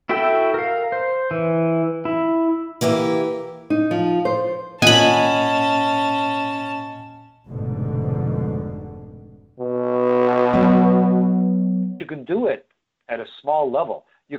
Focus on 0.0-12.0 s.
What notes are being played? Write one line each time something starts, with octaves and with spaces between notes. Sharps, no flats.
E4 F#4 A4 E5 G5
A#4 F5
C5
E3
E4
E3 A#3 E4 G4
D#4
F3
C5
A#2 C#4 D#5 F#5 G#5 A5 B5
F1 G#2 B2 D3
B2
F#3 B3